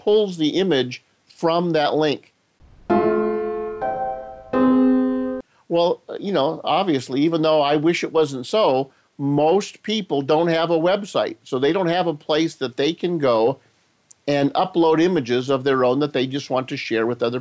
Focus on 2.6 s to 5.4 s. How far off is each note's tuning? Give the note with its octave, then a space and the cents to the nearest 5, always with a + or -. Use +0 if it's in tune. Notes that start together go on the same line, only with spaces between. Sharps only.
A3 -35 F4 +5
C5 +0 E5 -25 G5 -30
C4 -25 G#4 -15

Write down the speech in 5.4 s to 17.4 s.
Well, you know, obviously, even though I wish it wasn't so, most people don't have a website. So they don't have a place that they can go and upload images of their own that they just want to share with other